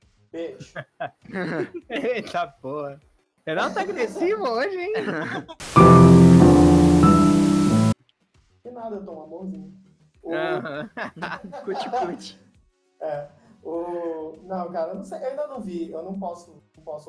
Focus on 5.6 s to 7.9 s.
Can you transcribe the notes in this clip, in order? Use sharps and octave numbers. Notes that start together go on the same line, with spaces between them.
F2 C3 E3 D6
E2 D3 F3
G2 E3 E6
A2 E3